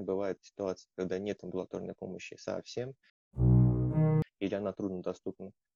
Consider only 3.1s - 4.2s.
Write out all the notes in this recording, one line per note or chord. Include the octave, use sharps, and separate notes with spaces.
B1
D#3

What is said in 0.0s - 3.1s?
Бывают ситуации, когда нет амбулаторной помощи совсем,